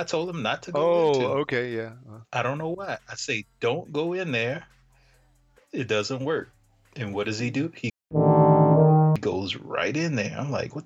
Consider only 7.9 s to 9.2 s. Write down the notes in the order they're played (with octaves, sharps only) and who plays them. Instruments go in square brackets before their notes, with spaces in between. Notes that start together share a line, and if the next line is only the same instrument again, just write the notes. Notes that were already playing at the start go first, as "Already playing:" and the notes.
[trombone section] A1 D3 D#3
D#3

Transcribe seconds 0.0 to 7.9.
told him not to go Oh, into. okay, yeah. I don't know why. I say, don't go in there. It doesn't work. And what does he do? He